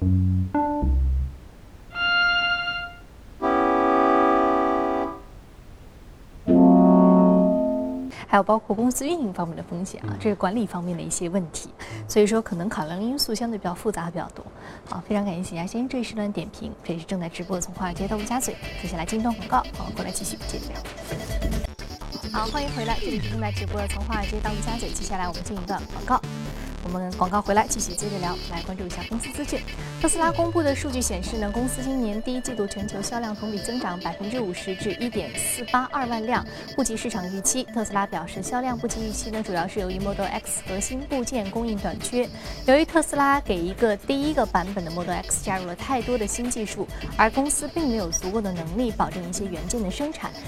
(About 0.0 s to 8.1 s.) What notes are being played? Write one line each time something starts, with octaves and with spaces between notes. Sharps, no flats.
F#2
D4
C2
F5 F6
B3 C#4 E4 G4
F#3 A3 C4 F4 A4 D#5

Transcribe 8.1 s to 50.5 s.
还有包括公司运营方面的风险啊，这是管理方面的一些问题。所以说，可能考量因素相对比较复杂，比较多。好，非常感谢许家先生这一时段点评，这里是正在直播的从华尔街到陆家嘴。接下来，进一段广告，好，过来继续接着聊。好，欢迎回来，这里是正在直播的从华尔街到陆家嘴。接下来我们进一段广告。我们广告回来，继续接着聊，来关注一下公司资讯。特斯拉公布的数据显示呢，公司今年第一季度全球销量同比增长百分之五十至一点四八二万辆，不及市场预期。特斯拉表示，销量不及预期呢，主要是由于 Model X 核心部件供应短缺。由于特斯拉给一个第一个版本的 Model X 加入了太多的新技术，而公司并没有足够的能力保证一些元件的生产。